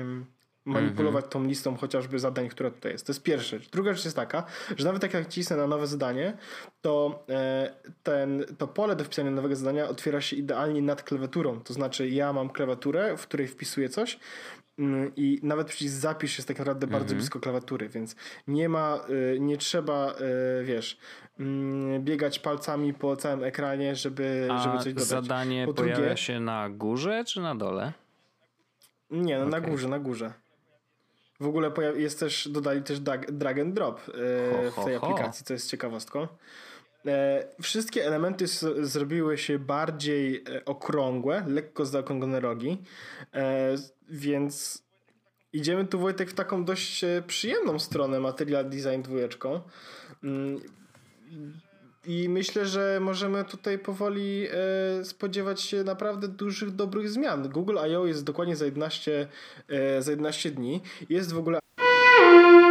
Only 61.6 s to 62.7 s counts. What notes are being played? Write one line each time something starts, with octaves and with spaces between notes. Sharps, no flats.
B4
F4